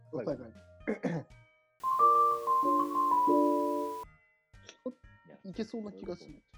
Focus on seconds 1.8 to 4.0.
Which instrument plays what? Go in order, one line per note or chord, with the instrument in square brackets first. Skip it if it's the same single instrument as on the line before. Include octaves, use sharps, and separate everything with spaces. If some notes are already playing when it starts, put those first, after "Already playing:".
[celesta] C6
C#6
F4 A#4 D5 D6
D6
C#6
C6
D4 F4 A4 C#5 C6
C#6
C6
B5
D4 F4 A4 D5